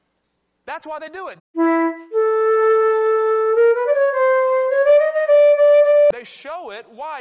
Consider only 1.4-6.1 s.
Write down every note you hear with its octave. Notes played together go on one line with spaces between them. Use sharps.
E4
A4
A#4
B4
D5
C#5
C5
C#5
D5
D#5
D#5
D5
D5
D5